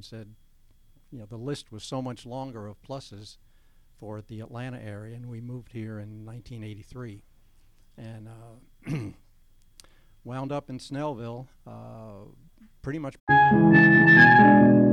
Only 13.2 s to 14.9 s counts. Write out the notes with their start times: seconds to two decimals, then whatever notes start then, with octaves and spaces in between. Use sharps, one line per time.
13.29 C#3 G#5
13.51 E3 G#3
13.72 C#3 A5
13.95 E3 G#3
14.05 A5
14.16 B2 G#5
14.38 G#3 D4
14.60 B2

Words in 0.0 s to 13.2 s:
said, you know, the list was so much longer of pluses for the Atlanta area, and we moved here in 1983, and. Uh, wound up in Snellville uh, pretty much